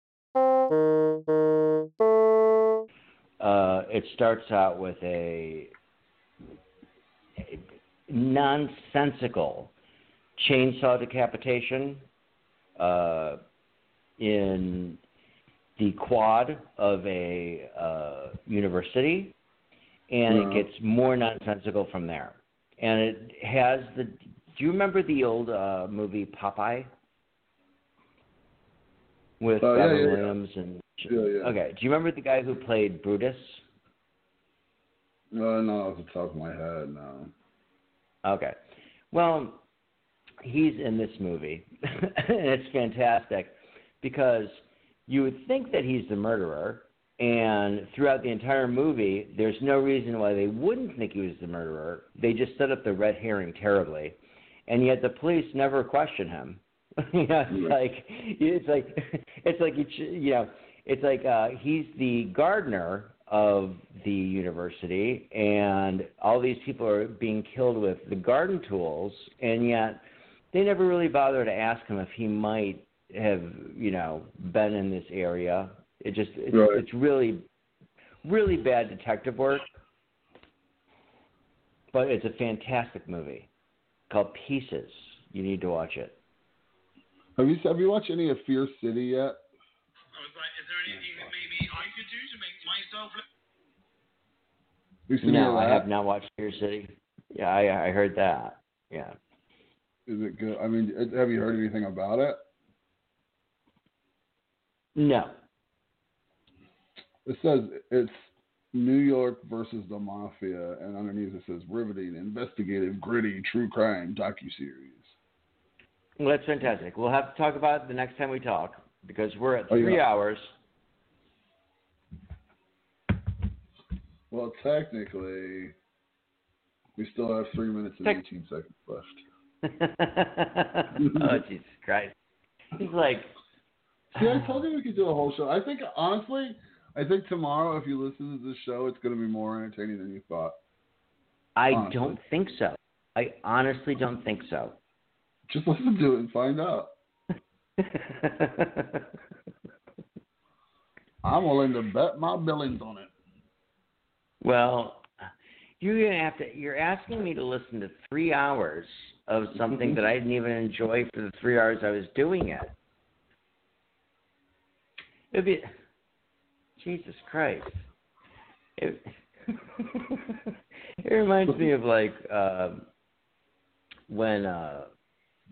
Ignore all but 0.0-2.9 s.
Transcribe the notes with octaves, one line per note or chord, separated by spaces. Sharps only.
C4
D#3
D#3
A3